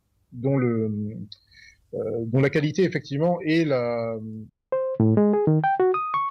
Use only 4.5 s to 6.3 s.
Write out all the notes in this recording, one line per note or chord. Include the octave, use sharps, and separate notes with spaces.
C5
A2
G#3
G#4
D#3
G5
F#4
D#6
C#6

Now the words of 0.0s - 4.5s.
dont le euh, dont la qualité effectivement est la